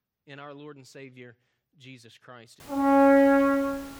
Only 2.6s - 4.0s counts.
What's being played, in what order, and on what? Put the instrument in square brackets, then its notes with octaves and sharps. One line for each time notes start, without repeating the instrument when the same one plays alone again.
[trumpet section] C#4